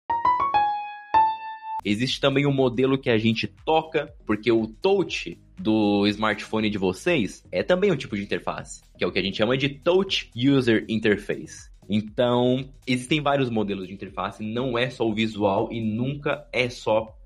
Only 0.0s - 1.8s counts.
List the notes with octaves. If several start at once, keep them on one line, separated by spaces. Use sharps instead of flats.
A#5
B5
C#6
G#5
A5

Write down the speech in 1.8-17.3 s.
Existe também um modelo que a gente toca, porque o touch do smartphone de vocês é também um tipo de interface, que é o que a gente chama de Touch User Interface. Então, existem vários modelos de interface, não é só o visual e nunca é só